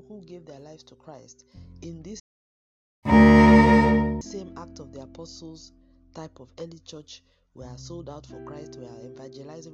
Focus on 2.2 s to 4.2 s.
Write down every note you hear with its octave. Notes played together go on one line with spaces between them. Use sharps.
D2 A#4